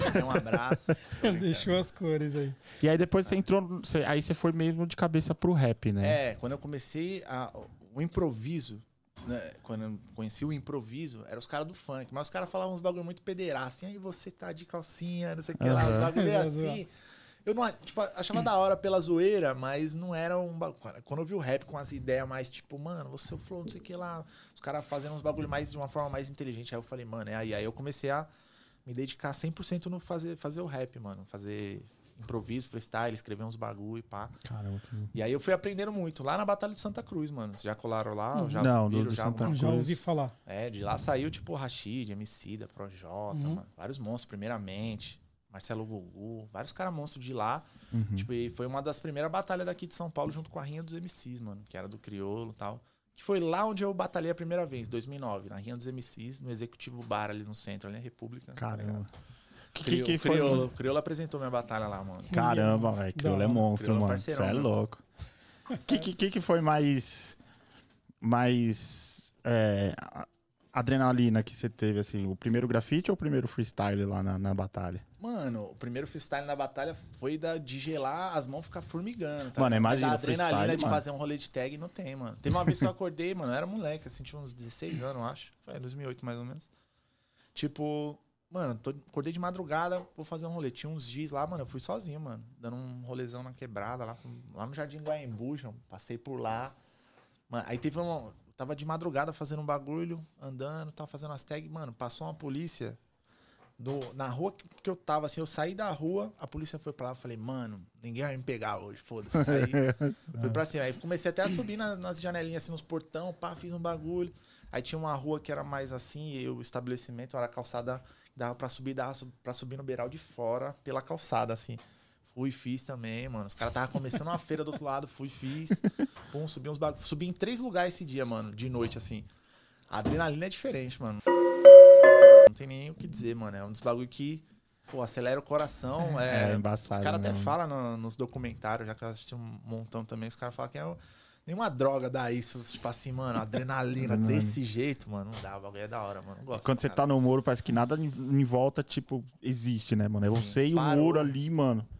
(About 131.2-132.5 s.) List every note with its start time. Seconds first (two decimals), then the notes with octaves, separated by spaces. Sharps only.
131.27 F4 C5
131.65 C#5
132.03 F#4 C5 D#5
132.22 C#5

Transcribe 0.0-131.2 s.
Um abraço. Deixou as cores aí. E aí depois você entrou. aí você foi mesmo de cabeça pro rap, né? É, quando eu comecei a, o improviso, né, quando eu conheci o improviso, eram os caras do funk. Mas os caras falavam uns bagulho muito pederasta, assim, aí você tá de calcinha, não sei o que lá, os bagulho é assim. Eu não, tipo, achava da hora pela zoeira, mas não era um bagulho. Quando eu vi o rap com as ideias mais, tipo, mano, você é o flow, não sei o que lá, os caras fazendo uns bagulho mais de uma forma mais inteligente. Aí eu falei, mano, é aí. Aí eu comecei a me dedicar 100% no fazer, fazer o rap, mano. Fazer improviso, freestyle, escrever uns bagulho e pá. Caramba. que- E aí eu fui aprendendo muito. Lá na Batalha de Santa Cruz, mano. Vocês já colaram lá? Já Não, viram do- já Santa alguma Já Cruz. ouvi falar. É, de lá saiu tipo Rashid, Emicida, Projota, mano. Vários monstros, primeiramente. Marcelo Gugu, vários caras monstros de lá. Tipo, e foi uma das primeiras batalhas daqui de São Paulo junto com a Rinha dos MCs, mano. Que era do Criolo e tal. Que foi lá onde eu batalhei a primeira vez, 2009. Na Rinha dos MCs, no Executivo Bar ali no centro, ali na República. tá Caramba. ligado? Que, que, foi? Criolo, Criolo apresentou minha batalha lá, mano. Caramba, velho. Criolo é hora. monstro, Criolo é mano. Você é louco. que, que, que que foi mais. Mais. é, adrenalina que você teve, assim? O primeiro grafite ou o primeiro freestyle lá na, na batalha? Mano, o primeiro freestyle na batalha foi da, de gelar as mãos ficar formigando. Tá Mano, imagina Mas a o freestyle, adrenalina de mano. fazer um rolê de tag não tem, mano. Teve uma vez que eu acordei, mano, eu era moleque, assim, tinha uns 16 anos, eu acho. Foi em 2008 mais ou menos. Tipo, mano, tô, acordei de madrugada, vou fazer um rolê. Tinha uns dias lá, mano, eu fui sozinho, mano. Dando um rolezão na quebrada, lá, lá no Jardim Guaembu, João. Passei por lá. Mano, aí teve um. Tava de madrugada fazendo um bagulho, andando, tava fazendo as tags. Mano, passou uma polícia. Do- na rua que, que eu tava, assim, eu saí da rua, a polícia foi pra lá, eu falei, mano, ninguém vai me pegar hoje, foda-se. Aí fui pra cima. Aí comecei até a subir na- nas janelinhas, assim, nos portão, pá, fiz um bagulho. Aí tinha uma rua que era mais assim, e o estabelecimento era a calçada, dava pra subir, dava pra subir no beiral de fora, pela calçada, assim. Fui, fiz também, mano. Os caras estavam começando uma feira do outro lado, fui, fiz. Pum, subi uns bagulhos. Subi em três lugares esse dia, mano, de noite, assim. A adrenalina é diferente, mano.